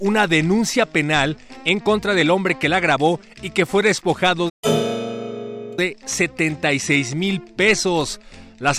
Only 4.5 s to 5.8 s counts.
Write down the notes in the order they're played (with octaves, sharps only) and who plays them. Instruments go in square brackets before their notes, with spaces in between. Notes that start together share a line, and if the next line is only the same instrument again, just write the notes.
[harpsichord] A#2 C#3 G#3 A4 E5 B5